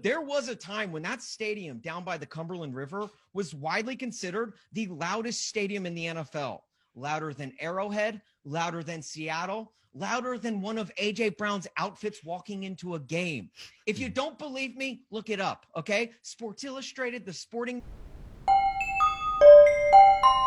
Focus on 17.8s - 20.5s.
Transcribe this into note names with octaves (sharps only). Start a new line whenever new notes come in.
G5
E7
D#6
D5
C7
G5
C6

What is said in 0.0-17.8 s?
there was a time when that stadium down by the Cumberland River was widely considered the loudest stadium in the NFL louder than Arrowhead, louder than Seattle, louder than one of AJ Brown's outfits walking into a game. If you don't believe me, look it up, okay? Sports Illustrated, the Sporting